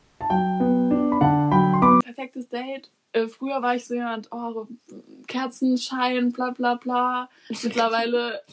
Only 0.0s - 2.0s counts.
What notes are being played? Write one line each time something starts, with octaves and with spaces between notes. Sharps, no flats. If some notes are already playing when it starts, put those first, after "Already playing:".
A5
F#3 G5
B3
D4
B5
D3 F#5 A5
F#3 G5 B5
C6
B3 B5 D6